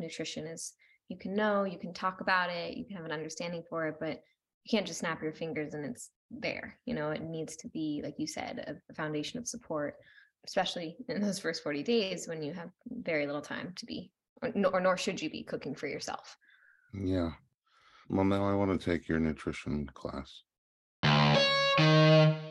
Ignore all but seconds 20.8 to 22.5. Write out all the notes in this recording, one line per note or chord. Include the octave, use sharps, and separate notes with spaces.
D2
C#5
D#3